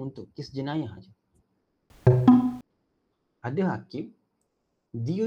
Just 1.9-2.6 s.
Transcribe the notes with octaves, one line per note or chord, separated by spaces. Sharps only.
B2
B3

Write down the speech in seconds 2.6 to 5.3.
Ada hakim dia